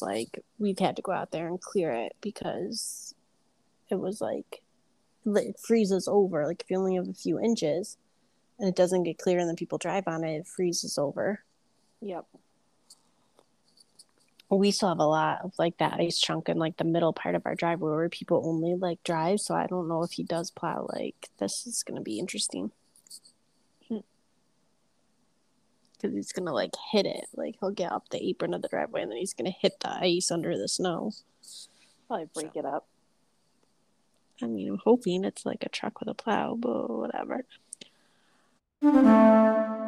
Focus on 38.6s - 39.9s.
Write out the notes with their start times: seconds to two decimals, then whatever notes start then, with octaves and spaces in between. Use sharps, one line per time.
38.82 D4
38.93 C4
39.03 A3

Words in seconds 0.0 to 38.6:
like we've had to go out there and clear it because it was like it freezes over. Like if you only have a few inches and it doesn't get clear, and then people drive on it, it freezes over. Yep. we still have a lot of like that ice chunk in like the middle part of our driveway where people only like drive. So I don't know if he does plow. Like this is gonna be interesting Hmm. because he's gonna like hit it. Like he'll get up the apron of the driveway and then he's gonna hit the ice under the snow. Probably break it up. I mean, I'm hoping it's like a truck with a plow, but whatever.